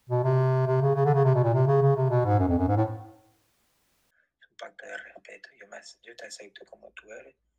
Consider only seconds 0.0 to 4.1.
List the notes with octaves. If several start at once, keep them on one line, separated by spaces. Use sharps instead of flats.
B2
C3
C3
C#3
C#3
D3
C#3
C3
B2
A#2
C3
C#3
C#3
C3
B2
G#2
F#2
F2
F#2
G#2
A2